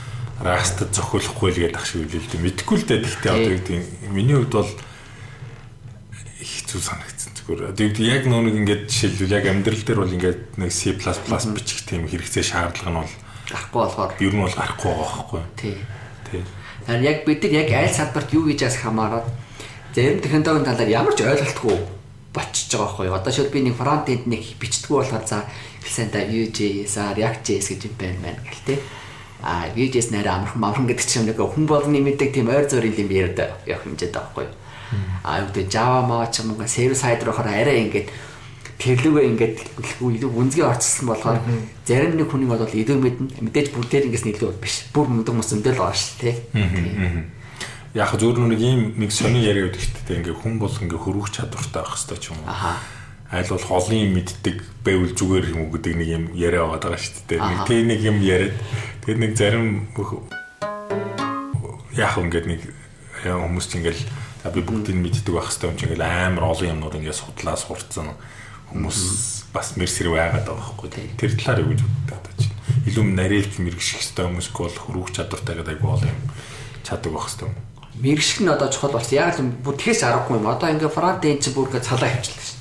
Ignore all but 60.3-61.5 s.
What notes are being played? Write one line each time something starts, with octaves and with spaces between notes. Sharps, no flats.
F#5
G#3
A2 G3 G#3
C#4 A#5 C6 D#6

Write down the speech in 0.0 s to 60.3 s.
Rust зохиолохгүй л гэдэг ах шиг үлээ л дээ. Мэдгүй л дээ. Гэхдээ одоо юу гэдэг миний хувьд бол хэцүү санагдсан зүгээр. Тэгээд яг нэг ингээд жишээлбэл яг амьдрал дээр бол ингээд нэг C++ бичих тийм хэрэгцээ шаардлага нь бол гарахгүй болохоор ер нь бол гарахгүй байгаа байхгүй. Тий. Тий. Тэгэхээр яг бид нар яг аль салбарт юу гэж яас хамаарат зарим технологийн талаар ямар ч ойлголтгүй болчихж байгаа байхгүй. Одоо шил би нэг фронт энд нэг бичдэггүй болохоор за хэлсэнтэй Vue.js, React.js гэж юм байна байна гэл тээ. А Vue.js нэрээ амархан амархан гэдэг чинь нэг хүн болгоны мэддэг тийм ойр зөрийн юм яриад явах хэмжээд байгаа байхгүй А юу гэдэг Java маа ч юм уу сервис сайд руугаар арай ингээд тэрлүүгээ ингээд илүү үнзгээ орцсон болохоор зарим нэг хүний бол илүү мэднэ мэдээж бүгдээр ингээс нийлүү биш. Бүр мундаг мус зөндөл байгаа шүү дээ. Яг зөвөр нэг ийм нэг сони яриа өгдөг шүү дээ. Ингээ хүн бол ингээ хөрвөх чадвартай байх хэрэгтэй ч юм уу. Айл бол холын мэддэг байвал зүгээр юм уу гэдэг нэг юм яриа байгаа шүү дээ. Нэг тэг нэг юм яриад тэгээд нэг зарим